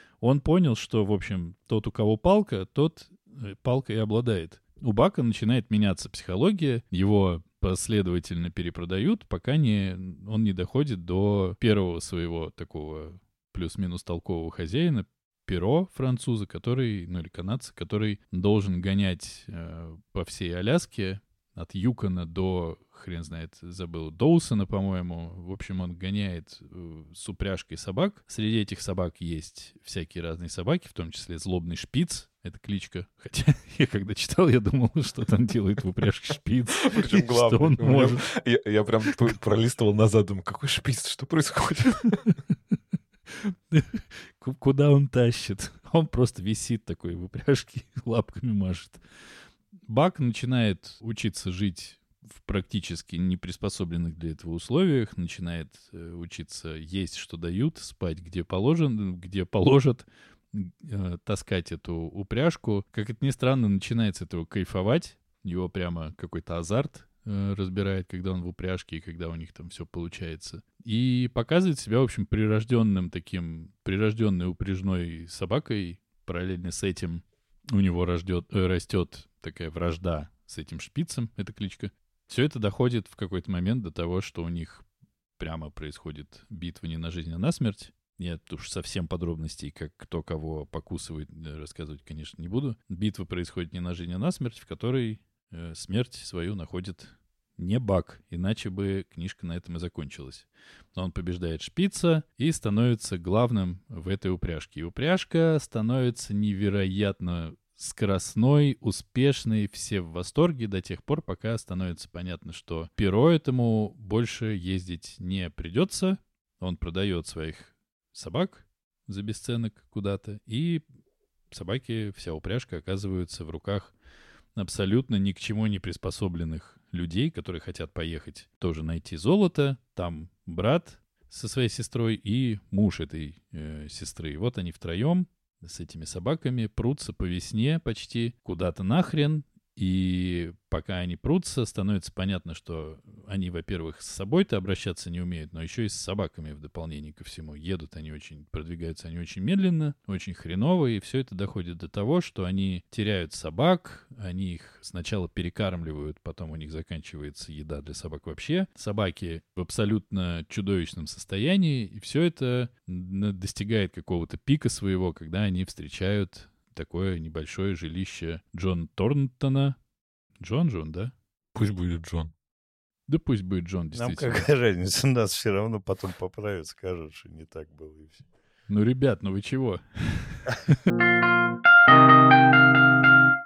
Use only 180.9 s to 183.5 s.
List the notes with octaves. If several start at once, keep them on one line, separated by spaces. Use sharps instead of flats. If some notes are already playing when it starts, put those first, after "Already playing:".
Already playing: A#2 F3
F4
F4
F5
C3 D#3 D#5
D#5
G5
F5
F5
F5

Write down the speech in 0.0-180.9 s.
он понял, что, в общем, тот, у кого палка, тот э, палкой и обладает. У Бака начинает меняться психология, его последовательно перепродают, пока не, он не доходит до первого своего такого плюс-минус толкового хозяина, Перо француза, который, ну или канадца, который должен гонять э, по всей Аляске от Юкона до, хрен знает, забыл, Доусона, по-моему. В общем, он гоняет э, с упряжкой собак. Среди этих собак есть всякие разные собаки, в том числе злобный шпиц. Это кличка. Хотя я когда читал, я думал, что там делает в упряжке шпиц. Причем главное, Что он может. Я, я прям пролистывал назад, думаю, какой шпиц, что происходит? Ку- Куда он тащит? Он просто висит такой в упряжке, лапками машет. Бак начинает учиться жить в практически не приспособленных для этого условиях, начинает э, учиться есть, что дают, спать, где положен, где положат, э, таскать эту упряжку. Как это ни странно, начинает с этого кайфовать. Его прямо какой-то азарт э, разбирает, когда он в упряжке и когда у них там все получается. И показывает себя, в общем, прирожденным таким, прирожденной упряжной собакой. Параллельно с этим у него рождет, э, растет такая вражда с этим шпицем, эта кличка. Все это доходит в какой-то момент до того, что у них прямо происходит битва не на жизнь, а на смерть. Я уж совсем подробностей, как кто кого покусывает, э, рассказывать, конечно, не буду. Битва происходит не на жизнь, а на смерть, в которой э, смерть свою находит не Бак, иначе бы книжка на этом и закончилась. Но он побеждает шпица и становится главным в этой упряжке. И упряжка становится невероятно скоростной, успешной, все в восторге до тех пор, пока становится понятно, что перо этому больше ездить не придется. Он продает своих собак за бесценок куда-то, и собаки, вся упряжка оказываются в руках абсолютно ни к чему не приспособленных людей, которые хотят поехать тоже найти золото. Там брат со своей сестрой и муж этой э, сестры. Вот они втроем с этими собаками прутся по весне почти куда-то нахрен, и пока они прутся, становится понятно, что они, во-первых, с собой-то обращаться не умеют, но еще и с собаками в дополнение ко всему. Едут они очень, продвигаются они очень медленно, очень хреново, и все это доходит до того, что они теряют собак, они их сначала перекармливают, потом у них заканчивается еда для собак вообще. Собаки в абсолютно чудовищном состоянии, и все это достигает какого-то пика своего, когда они встречают такое небольшое жилище Джон Торнтона. Джон Джон, да? Пусть будет Джон. Да пусть будет Джон, действительно. Нам какая разница, нас все равно потом поправят, скажут, что не так было и все. Ну, ребят, ну вы чего?